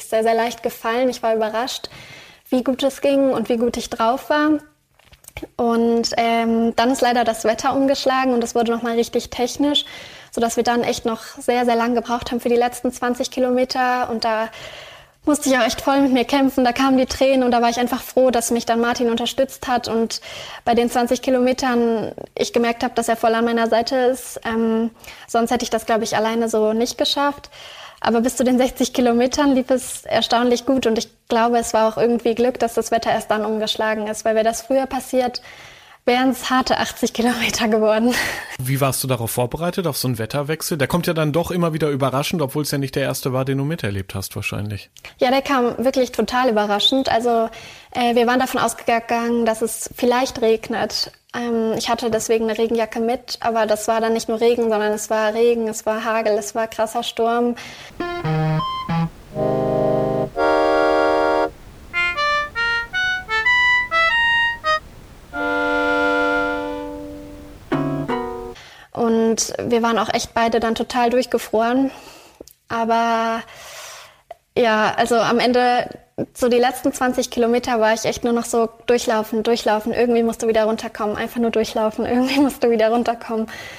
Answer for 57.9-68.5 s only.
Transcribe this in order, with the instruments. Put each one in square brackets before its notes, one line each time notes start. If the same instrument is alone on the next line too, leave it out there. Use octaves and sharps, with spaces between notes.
[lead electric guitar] F4
D#3
C6
E3
[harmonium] C3 D#3 G#3
D#4 G4 A#4 C#5 F5
[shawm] F4
D5
A#4
F#5
A4
B5
E5
A#5
D#5
[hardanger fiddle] D4 B4 [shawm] F5
[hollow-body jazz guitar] D3 C4 C#4 D#4 E4 F#4
B3 F#4 A#4 F#5 A5 B5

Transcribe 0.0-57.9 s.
sehr, sehr leicht gefallen. Ich war überrascht, wie gut es ging und wie gut ich drauf war. Und ähm, dann ist leider das Wetter umgeschlagen und es wurde nochmal richtig technisch, sodass wir dann echt noch sehr, sehr lang gebraucht haben für die letzten 20 Kilometer. Und da musste ich auch echt voll mit mir kämpfen. Da kamen die Tränen und da war ich einfach froh, dass mich dann Martin unterstützt hat und bei den 20 Kilometern ich gemerkt habe, dass er voll an meiner Seite ist. Ähm, sonst hätte ich das, glaube ich, alleine so nicht geschafft. Aber bis zu den 60 Kilometern lief es erstaunlich gut und ich glaube, es war auch irgendwie Glück, dass das Wetter erst dann umgeschlagen ist, weil wäre das früher passiert, wären es harte 80 Kilometer geworden. Wie warst du darauf vorbereitet, auf so einen Wetterwechsel? Der kommt ja dann doch immer wieder überraschend, obwohl es ja nicht der erste war, den du miterlebt hast, wahrscheinlich. Ja, der kam wirklich total überraschend. Also äh, wir waren davon ausgegangen, dass es vielleicht regnet. Ähm, ich hatte deswegen eine Regenjacke mit, aber das war dann nicht nur Regen, sondern es war Regen, es war Hagel, es war krasser Sturm.